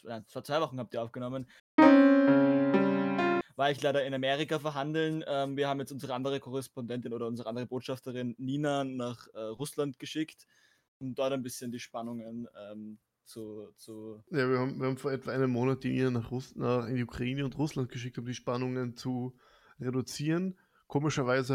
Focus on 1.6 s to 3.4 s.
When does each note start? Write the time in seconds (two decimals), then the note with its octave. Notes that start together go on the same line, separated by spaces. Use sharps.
1.78 D#4
1.82 C4 C#4
2.27 C#3
2.74 G3
3.18 F4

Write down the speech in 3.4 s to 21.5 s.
war ich leider in Amerika verhandeln. Ähm, wir haben jetzt unsere andere Korrespondentin oder unsere andere Botschafterin Nina nach äh, Russland geschickt, um dort ein bisschen die Spannungen ähm, zu, zu Ja, wir haben, wir haben vor etwa einem Monat die Ina nach, Russ nach in die Ukraine und Russland geschickt, um die Spannungen zu reduzieren. Komischerweise